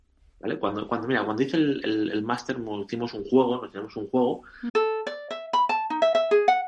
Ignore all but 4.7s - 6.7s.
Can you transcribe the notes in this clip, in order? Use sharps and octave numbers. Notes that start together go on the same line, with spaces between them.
A4
D5
E5
B5
A5
D#4
E5
E5
G#4
F#5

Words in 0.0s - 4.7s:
¿Vale? Cuando, cuando, mira, cuando hice el, el, máster, hicimos un juego, nos teníamos un juego